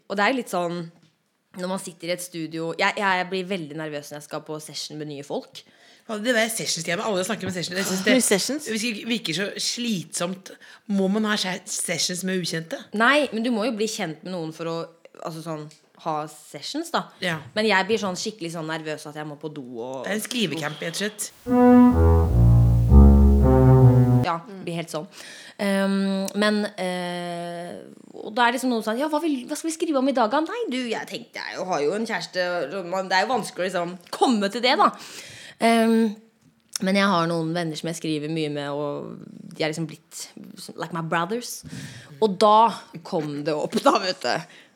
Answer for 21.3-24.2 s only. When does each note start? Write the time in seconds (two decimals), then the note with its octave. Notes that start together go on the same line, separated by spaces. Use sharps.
21.51 B3
21.96 E2
22.30 A#1
22.89 C#2
23.41 C3
23.80 B2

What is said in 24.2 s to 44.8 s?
Ja, blir helt sånn. Um, men uh, Og da er det liksom noen sånn Ja, hva, vil, hva skal vi skrive om i dag, da? Nei, du, jeg tenkte jeg har jo en kjæreste Det er jo vanskelig å liksom komme til det, da. Um, men jeg har noen venner som jeg skriver mye med, og de er liksom blitt like my brothers. Og da kom det opp, da, vet du.